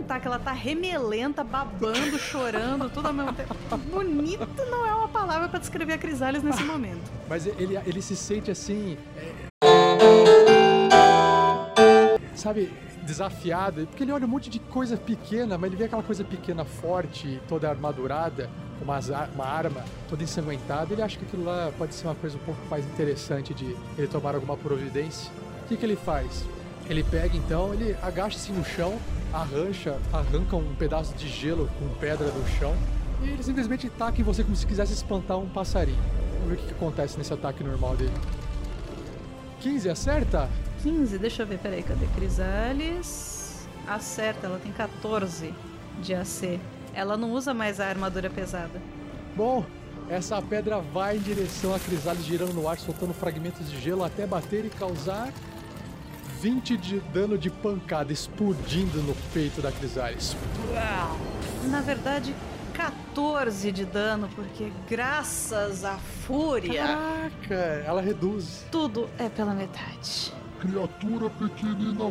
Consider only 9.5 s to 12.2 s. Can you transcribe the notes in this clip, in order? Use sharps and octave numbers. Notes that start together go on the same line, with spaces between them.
D3 F3 F4
F3 A3 D#4
D#4 G#4 A4
A1 F5 G5
E2 B3 E4 G4 F#5 G5
A2 G5 A5 D6